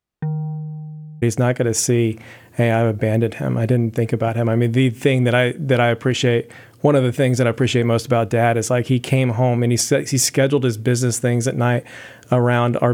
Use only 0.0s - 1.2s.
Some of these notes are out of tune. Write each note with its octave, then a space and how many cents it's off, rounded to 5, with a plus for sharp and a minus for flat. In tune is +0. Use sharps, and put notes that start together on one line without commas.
D#3 -25